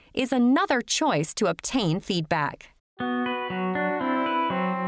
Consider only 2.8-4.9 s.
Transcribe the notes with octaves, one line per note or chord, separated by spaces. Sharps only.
B3 F#4
B4
F#3 F#4
D4
C4 E4
B4
F#3 C4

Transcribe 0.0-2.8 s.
is another choice to obtain feedback.